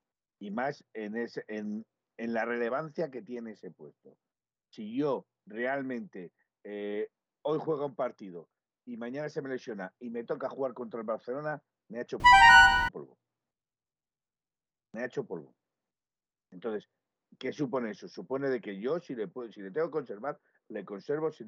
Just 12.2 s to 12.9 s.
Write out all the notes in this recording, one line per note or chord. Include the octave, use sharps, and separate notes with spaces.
B5
G5
A#5
F#6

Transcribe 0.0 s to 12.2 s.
Y más en, ese, en, en la relevancia que tiene ese puesto. Si yo realmente hoy juego un partido y mañana se me lesiona y me toca jugar contra el Barcelona, me ha hecho